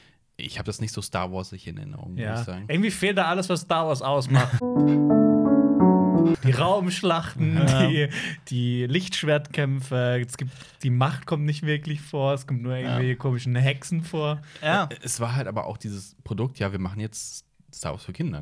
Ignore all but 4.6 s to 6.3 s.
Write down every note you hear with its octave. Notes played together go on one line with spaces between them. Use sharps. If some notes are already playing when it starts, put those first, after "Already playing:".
Already playing: B3
D3
A3
C#4
F#3
E3